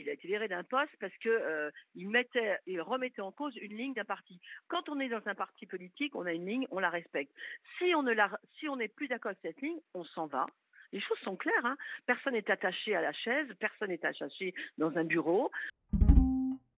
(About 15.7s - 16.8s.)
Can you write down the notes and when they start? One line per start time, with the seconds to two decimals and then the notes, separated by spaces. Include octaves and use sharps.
15.93 G3
16.01 G#3
16.09 C#4
16.16 C4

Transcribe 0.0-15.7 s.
Il a été viré d'un poste parce que euh, il mettait, il remettait en cause une ligne d'un parti. Quand on est dans un parti politique, on a une ligne, on la respecte. Si on ne la, si on n'est plus d'accord avec cette ligne, on s'en va. Les choses sont claires. Hein. Personne n'est attaché à la chaise, personne n'est attaché dans un bureau.